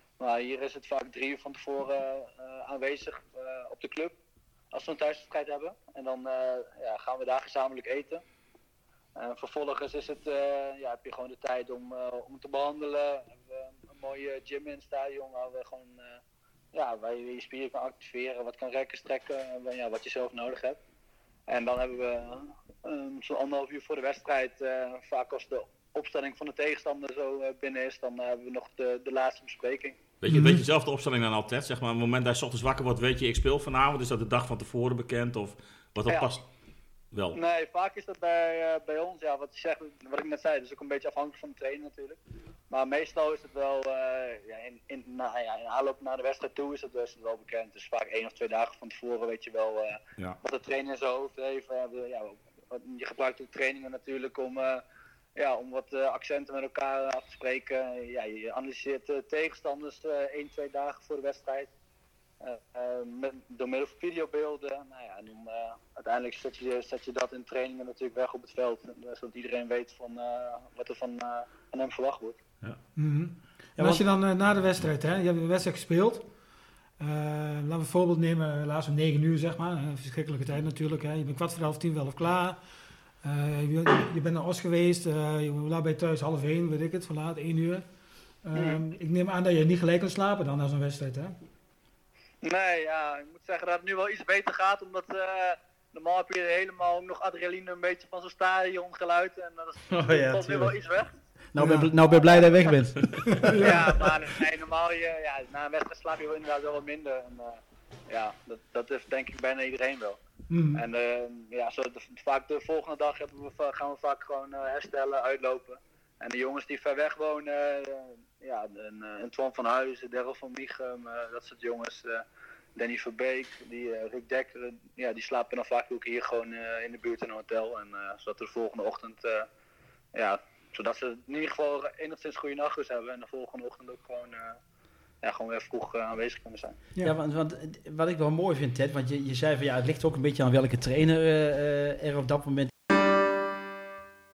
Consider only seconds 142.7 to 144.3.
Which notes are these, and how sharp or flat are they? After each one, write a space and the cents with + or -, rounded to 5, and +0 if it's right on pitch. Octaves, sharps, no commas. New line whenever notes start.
G3 +0 D4 +0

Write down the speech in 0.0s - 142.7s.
Maar hier is het vaak drie uur van tevoren aanwezig op de club. Als we een thuiswedstrijd hebben. En dan ja, gaan we daar gezamenlijk eten. En vervolgens is het, ja, heb je gewoon de tijd om, om te behandelen. Mooie gym in het stadion waar we gewoon eh, ja, waar je je spieren kan activeren, wat kan rekken, strekken, en, ja, wat je zelf nodig hebt. En dan hebben we eh, zo'n anderhalf uur voor de wedstrijd, eh, vaak als de opstelling van de tegenstander zo eh, binnen is, dan eh, hebben we nog de, de laatste bespreking. Weet je, weet je zelf de opstelling dan altijd? Zeg maar, op het moment dat je ochtends wakker wordt, weet je, ik speel vanavond. Is dat de dag van tevoren bekend? Of wat dat Ja. past? Wel. Nee, vaak is dat bij, eh, bij ons, ja, wat, je zegt, wat ik net zei, dat is ook een beetje afhankelijk van de trainer natuurlijk. Maar meestal is het wel, eh, ja, in, in, nou, ja, in aanloop naar de wedstrijd toe is het, is het wel bekend. Dus vaak één of twee dagen van tevoren weet je wel eh, Ja. wat de trainer in zijn hoofd heeft. Ja, wat- je gebruikt ook trainingen natuurlijk om, ja, om wat accenten met elkaar af te spreken. Ja, je analyseert tegenstanders eh één, twee dagen voor de wedstrijd. Eh, eh, met, door middel van videobeelden. Nou ja, en dan, eh, uiteindelijk zet je, zet je dat in trainingen natuurlijk weg op het veld. Zodat iedereen weet van, eh, wat er van, eh, van hem verwacht wordt. Mhm. En als je dan na de wedstrijd, hè, je hebt een wedstrijd gespeeld. Eh, laten we een voorbeeld nemen, laatst om 9 uur zeg maar. Een verschrikkelijke tijd natuurlijk. Hè. Je bent kwart voor half tien wel of klaar. Eh, je, je bent naar Os geweest. eh je, laat je thuis? Half één, weet ik het, van laat, één uur. Ehm, Ik neem aan dat je niet gelijk kan slapen dan na zo'n wedstrijd, hè? Nee, ja, ik moet zeggen dat het nu wel iets beter gaat. Omdat eh, normaal heb je helemaal nog adrenaline een beetje van zo'n stadiongeluid. En dat is, Oh ja, valt nu wel iets weg. Nou, Ja. ben, nou ben je blij dat je weg bent. ja, maar nee, normaal je, ja, na een wedstrijd slaap je wel inderdaad wel wat minder. En, eh, ja, dat, dat is denk ik bijna iedereen wel. Mhm. En eh, ja, zo de, vaak de volgende dag hebben we, gaan we vaak gewoon eh, herstellen, uitlopen. En de jongens die ver weg wonen, eh, ja, een, eh, een Twan van Huizen, Daryl van Michum, eh, dat soort jongens. eh, Danny Verbeek, die, eh, Rick Dekker, eh, ja, die slapen dan vaak ook hier gewoon eh, in de buurt in een hotel. En eh, zodat we de volgende ochtend, eh, ja, zodat ze in ieder geval enigszins goede nachtrust hebben. En de volgende ochtend ook gewoon, eh, ja, gewoon weer vroeg eh, aanwezig kunnen zijn. Ja, want, want eh, wat ik wel mooi vind, Ted, want je, je zei van ja, het ligt ook een beetje aan welke trainer eh, eh, er op dat moment